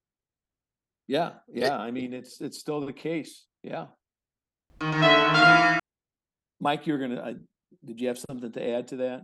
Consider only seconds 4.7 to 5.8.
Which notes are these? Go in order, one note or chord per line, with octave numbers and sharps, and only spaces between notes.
D#3
D#3
D3 E5
D#3
F5
D#3
E3